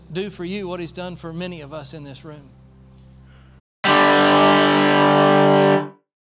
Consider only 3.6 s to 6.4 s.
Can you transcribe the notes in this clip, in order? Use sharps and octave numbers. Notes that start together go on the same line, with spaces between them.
D3 G3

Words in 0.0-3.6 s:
do for you what He's done for many of us in this room.